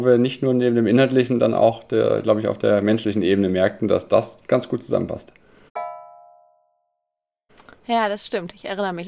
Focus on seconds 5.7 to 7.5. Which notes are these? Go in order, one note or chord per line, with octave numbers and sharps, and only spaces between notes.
D#5 F5 G#5 B5 E6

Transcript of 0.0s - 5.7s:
wir nicht nur neben dem Inhaltlichen dann auch, glaube ich, auf der menschlichen Ebene merkten, dass das ganz gut zusammenpasst.